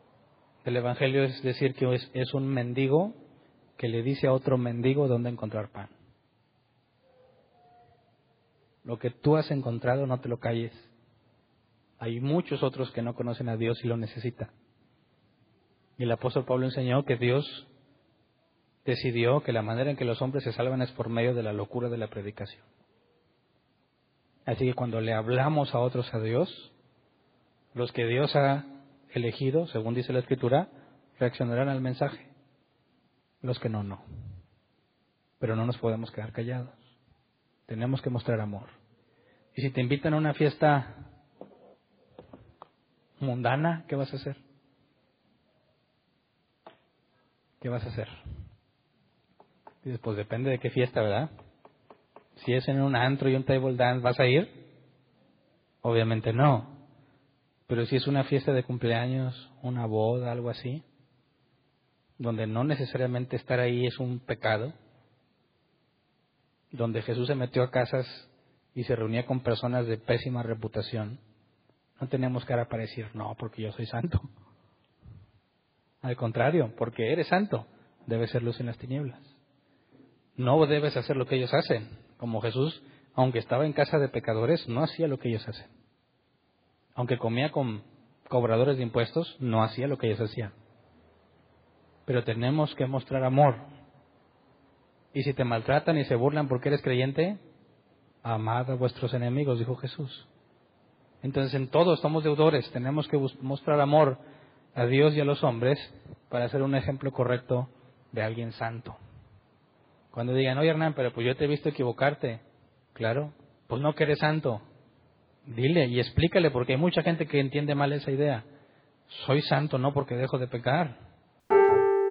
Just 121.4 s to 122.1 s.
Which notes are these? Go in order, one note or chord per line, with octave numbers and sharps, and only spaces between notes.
G4 A4
G4 A4